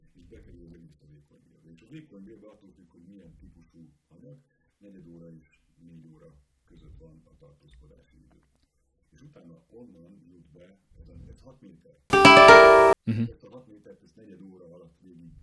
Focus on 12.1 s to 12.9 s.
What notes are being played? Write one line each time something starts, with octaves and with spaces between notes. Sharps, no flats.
G4
E4
D5
A#4